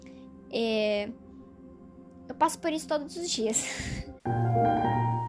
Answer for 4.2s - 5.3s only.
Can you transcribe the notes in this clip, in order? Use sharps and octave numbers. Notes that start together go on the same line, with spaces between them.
A#2 G5
F5
A#3 D#4
G5
G5
A#2 A#5